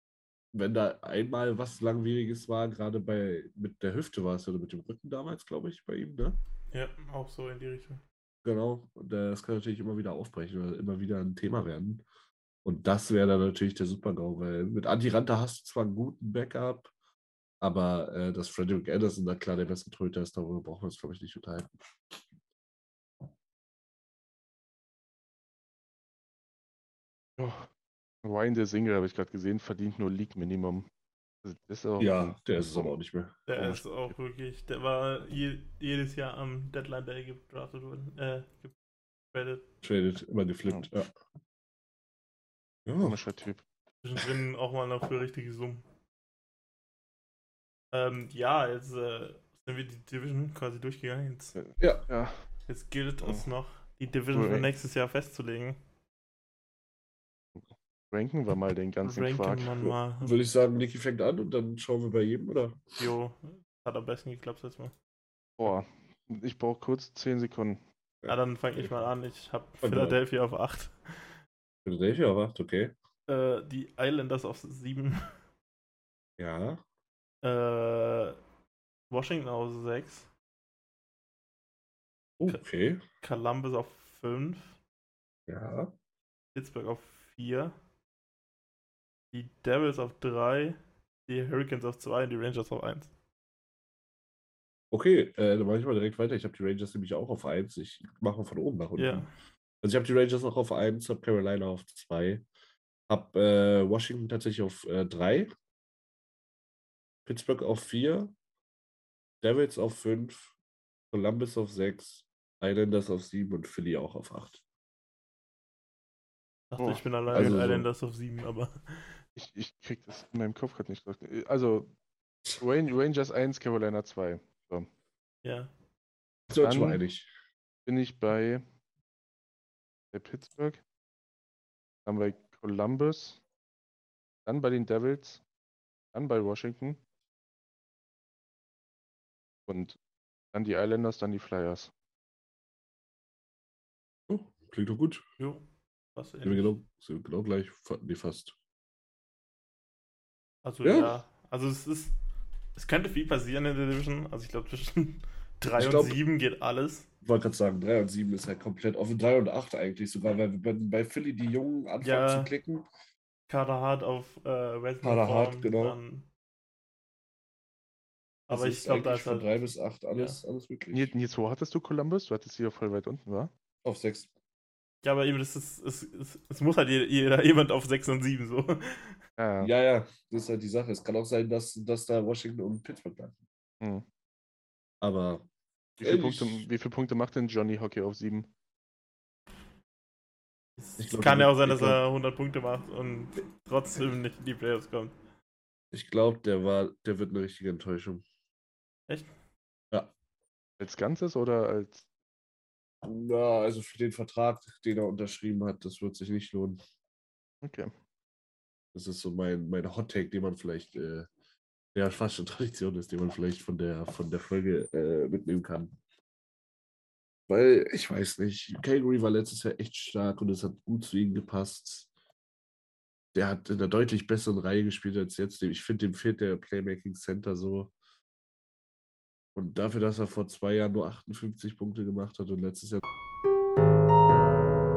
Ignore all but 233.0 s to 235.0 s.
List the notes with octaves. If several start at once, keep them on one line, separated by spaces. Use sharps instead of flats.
C#6
G4
G#1
A#5
B1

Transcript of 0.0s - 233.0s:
wenn da einmal was Langwieriges war, gerade bei mit der Hüfte war es oder mit dem Rücken damals, glaube ich, bei ihm, ne? Ja, auch so in die Richtung. Genau. Und das kann natürlich immer wieder aufbrechen oder immer wieder ein Thema werden. Und das wäre dann natürlich der Super-GAU, weil mit Antiranta hast du zwar einen guten Backup, aber äh, dass Frederick Anderson da klar der beste Torhüter ist, darüber brauchen wir uns, glaube ich, nicht unterhalten. Oh. Ryan der Single, habe ich gerade gesehen, verdient nur League Minimum. Das ist auch Ja, der ist es aber auch nicht mehr. Der Komisch. ist auch wirklich, der war je, jedes Jahr am Deadline Day gedraftet worden. Äh, getradet. Traded, immer geflippt, ja. Ja, komischer Typ. Zwischendrin auch mal noch für richtige Summen. Ähm, ja, jetzt äh, sind wir die Division quasi durchgegangen. Jetzt, ja. Ja, jetzt gilt es Oh. noch, die Division für nächstes Jahr festzulegen. ranken wir mal den ganzen Ranken Quark. man mal. würde ich sagen, Niki fängt an und dann schauen wir bei jedem, oder? Jo, hat am besten geklappt jetzt mal. Boah, ich brauche kurz 10 Sekunden. Ja, dann fange ich mal an. Ich habe Philadelphia auf 8. Philadelphia auf acht, okay. Äh, die Islanders auf 7. Ja. Äh, Washington auf 6. Oh, okay. Columbus auf 5. Ja. Pittsburgh auf 4. Die Devils auf 3. Die Hurricanes auf 2 und die Rangers auf 1. Okay, äh, dann mache ich mal direkt weiter. Ich habe die Rangers nämlich auch auf 1. Ich mache mal von oben nach unten. Ja. Also ich habe die Rangers auch auf 1, habe Carolina auf 2, habe äh, Washington tatsächlich auf 3, Pittsburgh auf 4, Devils auf 5, Columbus auf 6, Islanders auf 7 und Philly auch auf 8. Dachte, Oh, ich bin allein also mit so- Islanders auf 7, aber Ich, ich krieg das in meinem Kopf gerade nicht drauf. Also, Ran- Rangers 1, Carolina 2. ja. So, schon mal Dann-. Bin ich bei, bei Pittsburgh, dann bei Columbus, dann bei den Devils, dann bei Washington und dann die Islanders, dann die Flyers. Oh, klingt doch gut. Jo. Was Sind wir genau, sind genau gleich, nee, fast. Also Ja. ja. Also es ist. Es könnte viel passieren in der Division. Also ich glaube zwischen 3 Ich und glaub- 7 geht alles. Ich wollte gerade sagen, 3 und 7 ist halt komplett offen. 3 und 8 eigentlich sogar, weil wir bei, bei Philly die Jungen anfangen Ja. zu klicken. Kader Hart auf äh, West Kader Hart, genau. dann- Das Aber ich glaube, da eigentlich ist von halt. 3 bis 8 alles, alles wirklich. Nils, Nils, wo hattest du Columbus? Du hattest sie ja voll weit unten, war? Auf 6. Ja, aber eben, das ist, es, es, es muss halt jeder, jeder jemand auf 6 und 7 so. Ja. Ja, ja, das ist halt die Sache. Es kann auch sein, dass, dass da Washington und Pittsburgh landen. Hm. Aber Wie viele, Punkte, wie viele Punkte macht denn Johnny Hockey auf 7? Es glaub, kann ja auch sein, dass er glaub- 100 Punkte macht und trotzdem nicht in die Playoffs kommt. Ich glaube, der war, der wird eine richtige Enttäuschung. Echt? Als Ganzes oder als. Na, also für den Vertrag, den er unterschrieben hat, das wird sich nicht lohnen. Okay. Das ist so mein, mein Hot Take, den man vielleicht, äh, ja, fast schon Tradition ist, den man vielleicht von der, von der Folge äh, mitnehmen kann. Weil, ich weiß nicht, Calgary war letztes Jahr echt stark und es hat gut zu ihm gepasst. Der hat in einer deutlich besseren Reihe gespielt als jetzt. Ich finde, dem fehlt der Playmaking Center so. Und dafür, dass er vor zwei Jahren nur 58 Punkte gemacht hat und letztes Jahr